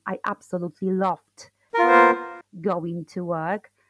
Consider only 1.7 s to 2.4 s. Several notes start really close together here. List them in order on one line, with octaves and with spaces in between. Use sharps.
A#4 F4 B3 C5 A#3